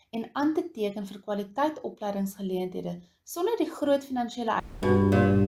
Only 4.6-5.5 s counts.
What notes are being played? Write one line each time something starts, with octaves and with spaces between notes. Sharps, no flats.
G2 B2
A#2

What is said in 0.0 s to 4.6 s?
en aan te teken vir kwaliteit opleidingsgeleenthede sonder die groot finansiële